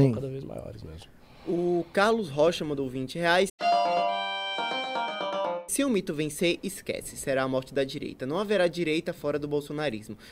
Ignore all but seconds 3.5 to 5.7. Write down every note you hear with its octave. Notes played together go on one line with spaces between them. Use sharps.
G#3 F5
G3
F3
G3
G5
A#3
C4
C4
A#3
G#3
G3
G3
F3